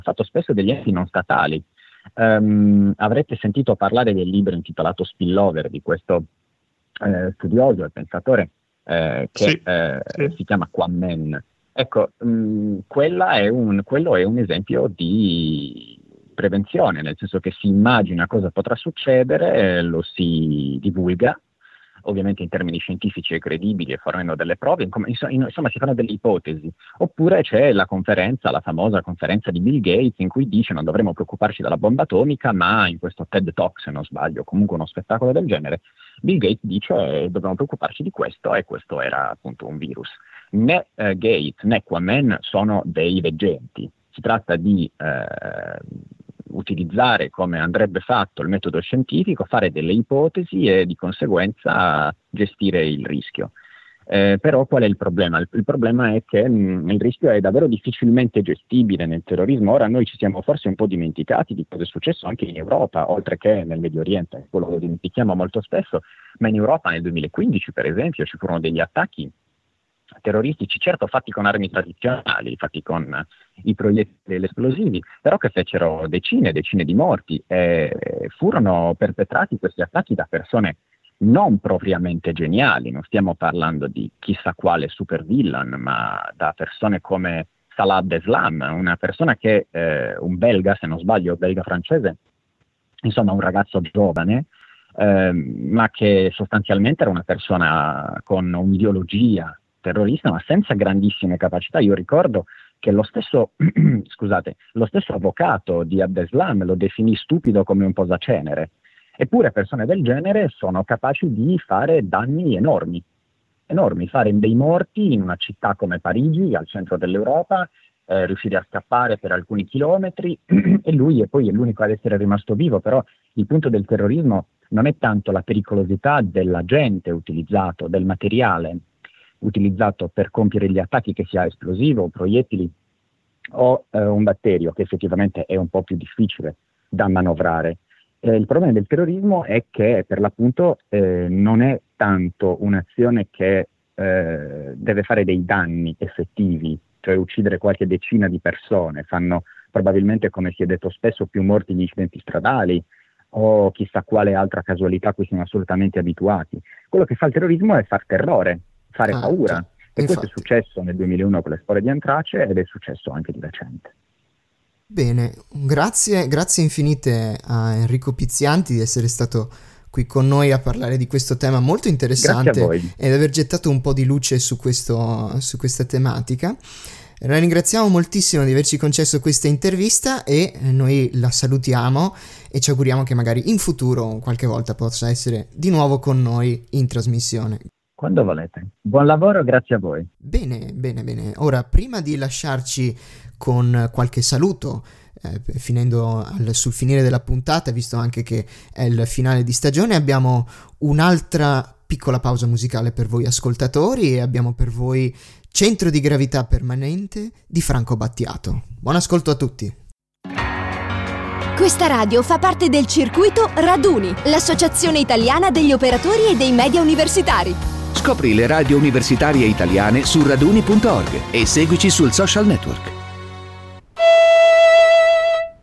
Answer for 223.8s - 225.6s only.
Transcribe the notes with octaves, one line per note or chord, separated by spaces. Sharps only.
E5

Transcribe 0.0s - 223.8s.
fatto spesso degli enti non statali. Um, avrete sentito parlare del libro intitolato Spillover di questo eh, studioso e pensatore eh, che sì, eh, sì. si chiama Kwame Ecco, mh, mm, è un, quello è un esempio di, prevenzione, nel senso che si immagina cosa potrà succedere, lo si divulga, ovviamente in termini scientifici e credibili e fornendo delle prove, insomma si fanno delle ipotesi. Oppure c'è la conferenza, la famosa conferenza di Bill Gates in cui dice non dovremmo preoccuparci della bomba atomica, ma in questo TED Talk, se non sbaglio, comunque uno spettacolo del genere, Bill Gates dice eh, dobbiamo preoccuparci di questo e questo era appunto un virus. Né eh, Gates né Quamen sono dei veggenti, si tratta di eh, utilizzare come andrebbe fatto il metodo scientifico, fare delle ipotesi e di conseguenza gestire il rischio. Eh, però qual è il problema? Il, il problema è che mh, mm, il rischio è davvero difficilmente gestibile nel terrorismo. Ora noi ci siamo forse un po' dimenticati di cosa è successo anche in Europa, oltre che nel Medio Oriente, quello lo dimentichiamo molto spesso, ma in Europa nel 2015 per esempio ci furono degli attacchi terroristici, certo fatti con armi tradizionali, fatti con i proiettili esplosivi, però che fecero decine e decine di morti e furono perpetrati questi attacchi da persone non propriamente geniali, non stiamo parlando di chissà quale super villain, ma da persone come Salah Abdeslam, una persona che, eh, un belga, se non sbaglio, belga francese, insomma un ragazzo giovane, eh, ma che sostanzialmente era una persona con un'ideologia terrorista, ma senza grandissime capacità. Io ricordo che lo stesso, scusate, lo stesso avvocato di Abdeslam lo definì stupido come un posacenere. Eppure persone del genere sono capaci di fare danni enormi, enormi, fare dei morti in una città come Parigi, al centro dell'Europa, eh, riuscire a scappare per alcuni chilometri e lui è poi l'unico ad essere rimasto vivo, però il punto del terrorismo non è tanto la pericolosità dell'agente utilizzato, del materiale, utilizzato per compiere gli attacchi, che sia esplosivo, proiettili o eh, un batterio, che effettivamente è un po' più difficile da manovrare. Eh, il problema del terrorismo è che per l'appunto eh, non è tanto un'azione che eh, deve fare dei danni effettivi, cioè uccidere qualche decina di persone, fanno probabilmente, come si è detto spesso, più morti di incidenti stradali o chissà quale altra casualità a cui siamo assolutamente abituati. Quello che fa il terrorismo è far terrore, fare ah, paura. Cioè, e infatti. questo è successo nel 2001 con le spore di Antrace ed è successo anche di recente. Bene, grazie, grazie infinite a Enrico Pizzianti di essere stato qui con noi a parlare di questo tema molto interessante ed aver gettato un po' di luce su, questo, su questa tematica. La ringraziamo moltissimo di averci concesso questa intervista e noi la salutiamo e ci auguriamo che magari in futuro qualche volta possa essere di nuovo con noi in trasmissione. Quando volete. Buon lavoro, grazie a voi. Bene, bene, bene. Ora, prima di lasciarci con qualche saluto, eh, finendo al, sul finire della puntata, visto anche che è il finale di stagione, abbiamo un'altra piccola pausa musicale per voi ascoltatori e abbiamo per voi Centro di gravità permanente di Franco Battiato. Buon ascolto a tutti. Questa radio fa parte del circuito Raduni, l'associazione italiana degli operatori e dei media universitari. Scopri le radio universitarie italiane su raduni.org e seguici sul social network.